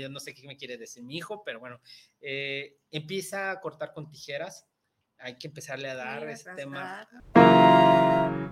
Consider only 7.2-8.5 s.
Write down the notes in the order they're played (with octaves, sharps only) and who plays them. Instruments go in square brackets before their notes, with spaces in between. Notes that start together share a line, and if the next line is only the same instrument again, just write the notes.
[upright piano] C#3 E3 F#3 [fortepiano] A#3 [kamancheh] F4 A#5 [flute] E5